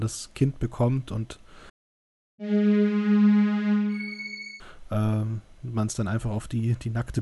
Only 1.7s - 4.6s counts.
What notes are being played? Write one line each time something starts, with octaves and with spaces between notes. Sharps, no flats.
G#3
C#7